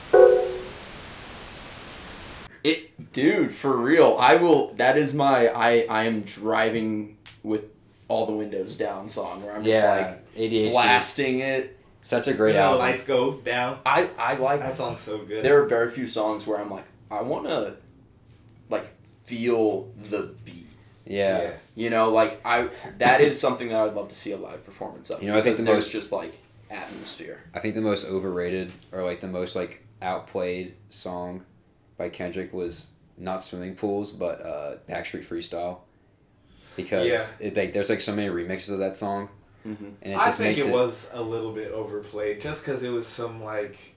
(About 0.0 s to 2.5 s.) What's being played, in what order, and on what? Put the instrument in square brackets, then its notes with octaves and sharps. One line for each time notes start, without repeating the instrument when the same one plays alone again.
[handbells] F#4 G#4 B4 C5 F#5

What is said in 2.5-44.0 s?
it, dude. For real, I will. That is my I I am driving with all the windows down song where I'm yeah, just ADHD. blasting it. Such a great you know, album. lights go down I I like that song's so good there are very few songs where I'm like, I want to, like, feel the beat. Yeah. You know, like I that is something that I would love to see a live performance of. You know, I think the most- just like atmosphere. I think the most overrated or like the most like outplayed song by Kendrick was not swimming pools, but uh, Backseat Freestyle. Because Yeah. it, like there's like so many remixes of that song, Mm-hmm. and it I just think makes it, it. was a little bit overplayed just because it was some like